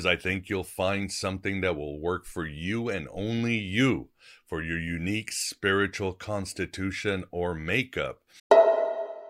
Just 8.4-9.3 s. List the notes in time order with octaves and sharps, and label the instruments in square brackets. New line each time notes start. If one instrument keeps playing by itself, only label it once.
[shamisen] D#5 E5